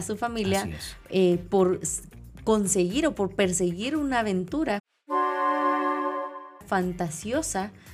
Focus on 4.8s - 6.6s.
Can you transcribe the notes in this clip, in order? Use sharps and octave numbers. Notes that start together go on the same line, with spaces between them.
D4 F#4 C#5 C6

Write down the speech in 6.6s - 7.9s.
fantasiosa